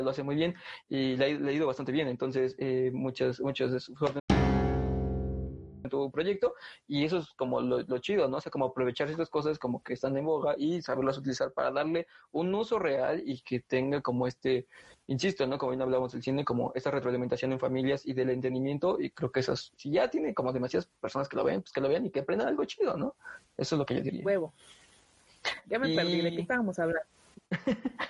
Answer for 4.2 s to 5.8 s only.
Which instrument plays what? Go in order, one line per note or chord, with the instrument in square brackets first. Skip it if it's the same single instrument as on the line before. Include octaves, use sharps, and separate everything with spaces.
[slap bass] C2 F2 C#3